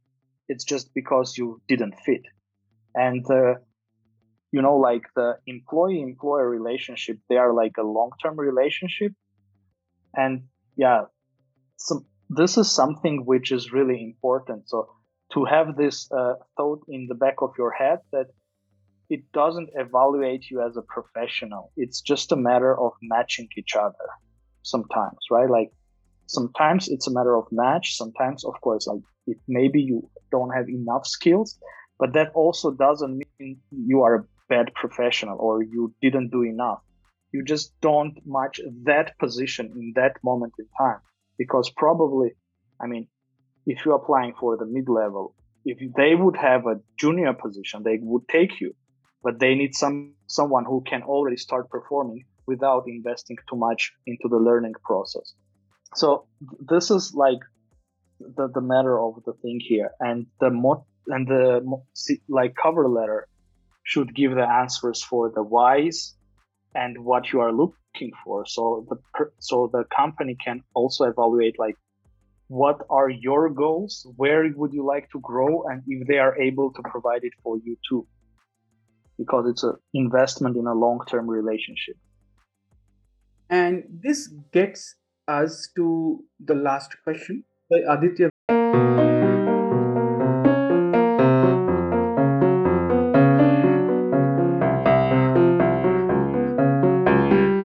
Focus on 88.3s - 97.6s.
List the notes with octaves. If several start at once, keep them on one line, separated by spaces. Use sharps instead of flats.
A#3
B2
D#4
G3
A#3
B2
A#3
C3
C#4
F3
A#3
C3
F#3
F2
A#3
C#3
F#3
F2
B3
C#3
D4
F#3
B3
C#3
F3
C2
C2
C3
F3
C2
F#3
C#2
B3
C#3
F#3
C#2
G3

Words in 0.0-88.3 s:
it's just because you didn't fit. And uh, you know, like the employee employer relationship, they are like a long term relationship. And yeah, some, this is something which is really important. So to have this uh, thought in the back of your head that it doesn't evaluate you as a professional. It's just a matter of matching each other sometimes, right? Like sometimes it's a matter of match. Sometimes, of course, like if maybe you don't have enough skills, but that also doesn't mean you are a bad professional or you didn't do enough. You just don't match that position in that moment in time because probably, I mean, if you're applying for the mid level, if they would have a junior position, they would take you, but they need some someone who can already start performing without investing too much into the learning process. So this is like the, the matter of the thing here, and the mo- and the like cover letter should give the answers for the whys and what you are looking for. So the so the company can also evaluate like what are your goals, where would you like to grow, and if they are able to provide it for you too, because it's an investment in a long term relationship. And this gets us to the last question by Aditya